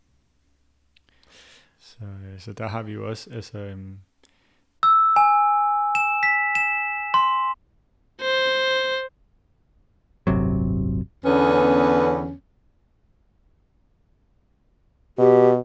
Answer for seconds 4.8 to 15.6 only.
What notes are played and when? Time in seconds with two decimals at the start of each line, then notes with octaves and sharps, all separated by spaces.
4.83 E6
5.16 G#5
5.95 E7
6.23 B6
6.55 E7
7.14 C6
8.21 C5
10.27 D1 G1 C3 F#3
11.25 E2 D3 B3 C#4
15.18 B2 G4